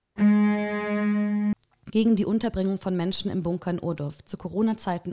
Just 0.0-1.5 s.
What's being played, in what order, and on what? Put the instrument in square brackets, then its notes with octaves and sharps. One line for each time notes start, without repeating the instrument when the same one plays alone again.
[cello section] G#3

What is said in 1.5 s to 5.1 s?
Gegen die Unterbringung von Menschen im Bunker in Odorf zu Corona-Zeiten